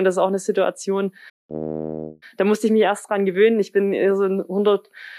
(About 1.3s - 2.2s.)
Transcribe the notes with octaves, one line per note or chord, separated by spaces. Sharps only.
D#2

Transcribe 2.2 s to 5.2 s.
da musste ich mich erst dran gewöhnen. Ich bin so ein 100,